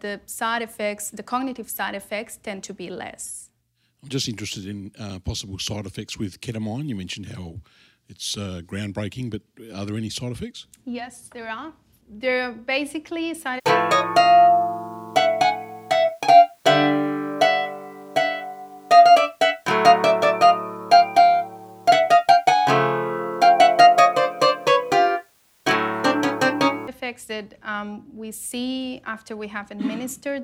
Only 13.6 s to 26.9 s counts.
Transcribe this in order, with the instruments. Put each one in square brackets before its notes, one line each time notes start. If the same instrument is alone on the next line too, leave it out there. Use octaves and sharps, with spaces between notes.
[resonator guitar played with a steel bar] A2 F3 A3 A4 B4
C#5 D#5
D#5 F5
E5 F#5
F#5 G#5
E5 F#5
G#5
F5 G5
D3 G3 E5 F#5
E5 F#5
E5 F#5
D#5 F5
F5
D5 E5
E5 F#5
A2 F#3 A3
D#5 F5
D5 E5
D5 E5
D#5 F5
F5 G5
F5 G5
F5
E5 F#5
D#5 F5
F5 G5
F#5 G#5
C#3 F3 A3
F5 G5
E5 F#5
D#5 F5
C#5 D#5
C5 D5
C5 D5
B4 C#5
F4 G4
A2 F#3 A3 E4 F#4
C4 D4
B3 C#4
C4 D4
C#4 D#4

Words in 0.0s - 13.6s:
the side effects, the cognitive side effects, tend to be less. I'm just interested in uh, possible side effects with ketamine. You mentioned how it's uh, groundbreaking, but are there any side effects? Yes, there are. There are basically side